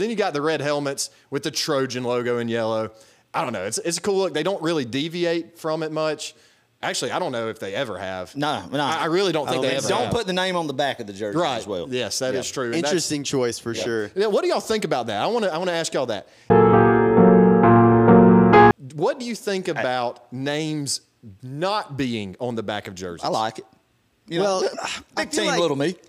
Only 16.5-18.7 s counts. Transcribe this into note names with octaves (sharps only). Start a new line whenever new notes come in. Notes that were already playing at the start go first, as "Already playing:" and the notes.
Already playing: A#2 F#3 A#3 G#4 A4
A#2 G4
F#3 A#3
A#2
F#3 A#3
A#2 G#4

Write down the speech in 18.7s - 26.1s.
What do you think about names not being on the back of jerseys? I like it. You well, know, I big feel team, like- little me.